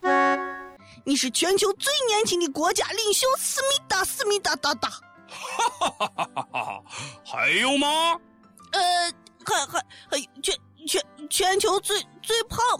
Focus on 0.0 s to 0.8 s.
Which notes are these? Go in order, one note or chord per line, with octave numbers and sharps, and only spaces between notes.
C#4 F#4 C#5